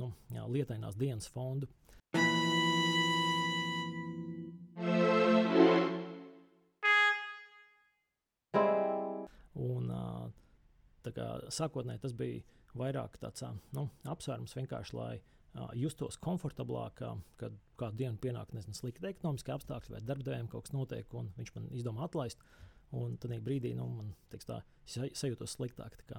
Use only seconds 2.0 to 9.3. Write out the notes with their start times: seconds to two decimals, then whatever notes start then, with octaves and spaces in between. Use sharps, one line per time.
2.14 F2 A#2 E3 B5
4.74 F3 A3 C5 E5 E6
5.41 F3 C#4 E4 F#4 A4 C6
6.84 G#4
8.54 G3 G#3 C4 E4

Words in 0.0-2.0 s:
nu, jā, lietainās dienas fondu.